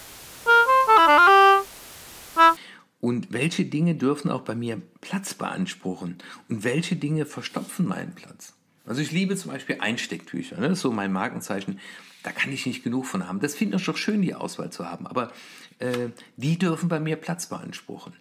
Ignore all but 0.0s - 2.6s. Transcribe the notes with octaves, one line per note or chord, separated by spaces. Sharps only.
A#4
C5
A4
E4
D4
F4
G4
E4